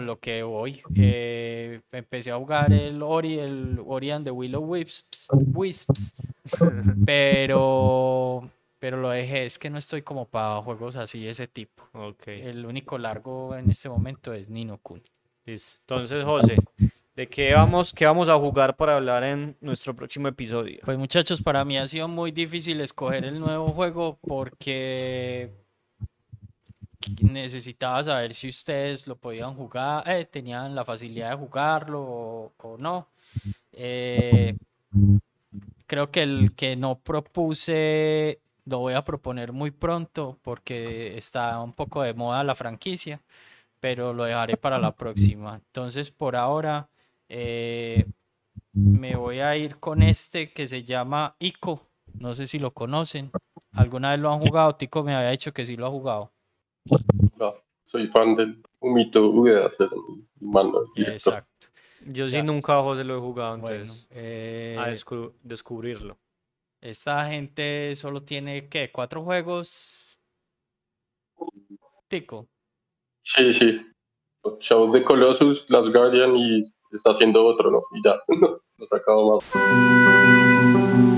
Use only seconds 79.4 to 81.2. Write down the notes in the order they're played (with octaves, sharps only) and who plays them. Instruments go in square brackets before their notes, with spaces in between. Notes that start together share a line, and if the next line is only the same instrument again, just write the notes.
[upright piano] G3 [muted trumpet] B4
[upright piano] B2
B2
G3
B2
B2
B2
G3
B2